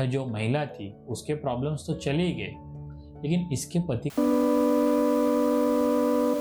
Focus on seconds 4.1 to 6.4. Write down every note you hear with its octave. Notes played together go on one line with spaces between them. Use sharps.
B3 D4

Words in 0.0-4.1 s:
जो महिला थी, उसके प्रॉब्लम्स तो चले गए। लेकिन इसके पति